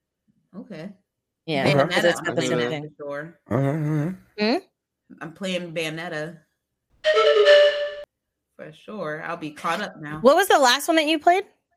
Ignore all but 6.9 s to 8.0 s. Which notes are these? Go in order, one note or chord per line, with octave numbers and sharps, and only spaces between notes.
D#5
A4
D5
G#4
D5